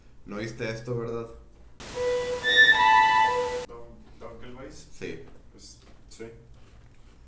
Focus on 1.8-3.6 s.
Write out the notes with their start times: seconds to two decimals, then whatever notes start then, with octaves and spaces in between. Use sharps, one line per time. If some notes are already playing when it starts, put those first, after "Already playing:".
1.94 B4
2.44 A6 A#6
2.75 A5 B5
3.27 B4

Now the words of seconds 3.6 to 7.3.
¿Dunkelweiss? Sí. Pues, sí.